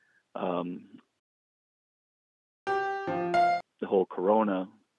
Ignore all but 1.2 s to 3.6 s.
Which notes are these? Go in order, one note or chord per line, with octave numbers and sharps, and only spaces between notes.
G4
F3
F5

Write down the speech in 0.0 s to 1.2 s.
um,